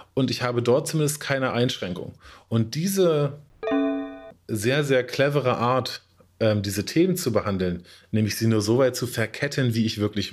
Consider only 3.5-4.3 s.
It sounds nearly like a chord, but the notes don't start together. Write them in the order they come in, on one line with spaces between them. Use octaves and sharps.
A4 E5 C#4